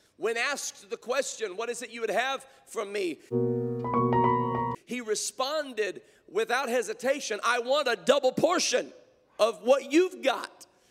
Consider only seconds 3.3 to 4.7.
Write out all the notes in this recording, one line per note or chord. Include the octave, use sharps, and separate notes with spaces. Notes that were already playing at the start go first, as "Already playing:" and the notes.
Already playing: B2 A#3
B5
B2 A#3 C#6
A#5
B5
A#5